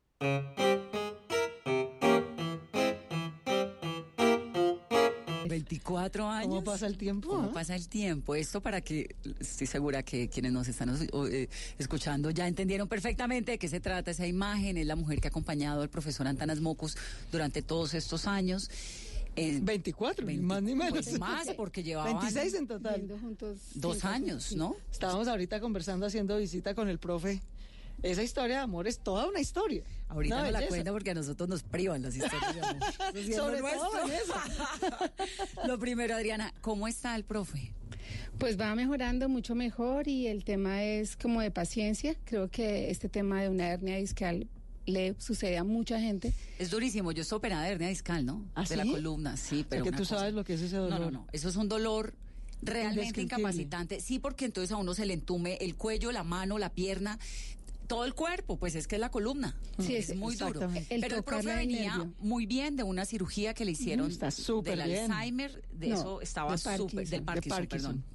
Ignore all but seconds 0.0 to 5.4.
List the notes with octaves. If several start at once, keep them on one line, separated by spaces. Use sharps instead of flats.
C#3
G3 C4 G4
G#3
E4 A#4
C3
E3 A#3 C#4 G4
E3
G#3 C4 E4
E3
G3 C4
E3
A#3 E4 G4 A#4
F3
A#3 C#4 E4 G#4
E3